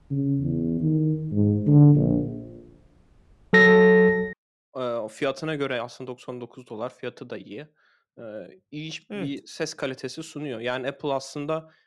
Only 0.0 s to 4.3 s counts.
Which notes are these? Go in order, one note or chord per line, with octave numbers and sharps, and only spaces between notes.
C#3
E2
D#3
G#2
D3
A#1
F#3 A4 A#6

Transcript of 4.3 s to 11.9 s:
e, fiyatına göre aslında 99 dolar fiyatı da iyi. E, iyi evet. bir ses kalitesi sunuyor. Yani Apple aslında